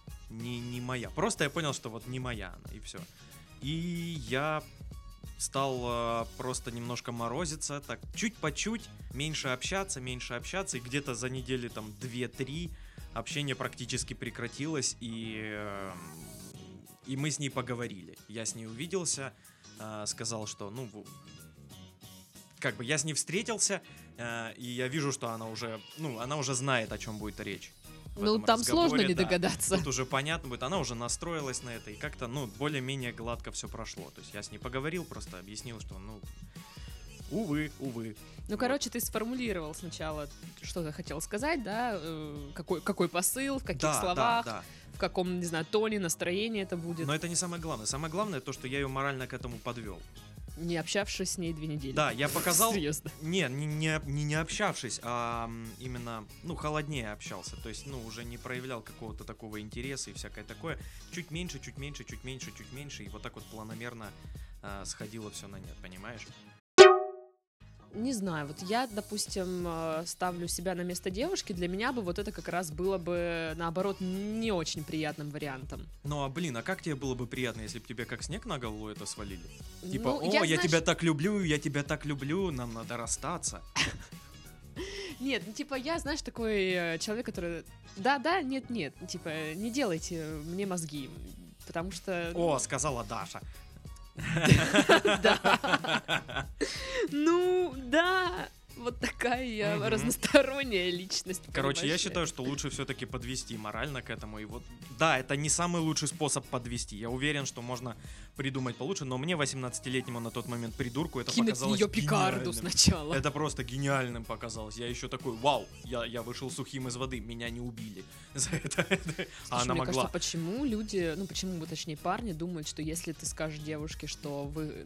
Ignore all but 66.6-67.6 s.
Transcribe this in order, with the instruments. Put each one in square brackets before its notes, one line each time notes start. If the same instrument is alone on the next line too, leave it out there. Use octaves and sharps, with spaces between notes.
[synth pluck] F#4 G4 D#5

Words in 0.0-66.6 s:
не, не моя. Просто я понял, что вот не моя она, и все. И я стал э, просто немножко морозиться, так чуть по чуть, меньше общаться, меньше общаться, и где-то за недели там 2-3 общение практически прекратилось, и, э, и мы с ней поговорили. Я с ней увиделся, э, сказал, что, ну, как бы я с ней встретился, э, и я вижу, что она уже, ну, она уже знает, о чем будет речь. Ну, там сложно не да. догадаться. Тут уже понятно будет, она уже настроилась на это, и как-то, ну, более-менее гладко все прошло. То есть я с ней поговорил, просто объяснил, что, ну, увы, увы. Ну, короче, ты сформулировал сначала, что ты хотел сказать, да, э, какой, какой посыл, в каких да, словах, да, да. В каком, не знаю, тоне, настроении это будет, Но это не самое главное. Самое главное то, что я ее морально к этому подвел. не общавшись с ней две недели. Да, я показал... Серьезно. Не, не, не, не, не общавшись, а именно, ну, холоднее общался. То есть, ну, уже не проявлял какого-то такого интереса и всякое такое. Чуть меньше, чуть меньше, чуть меньше, чуть меньше. И вот так вот планомерно а, сходило все на нет, понимаешь?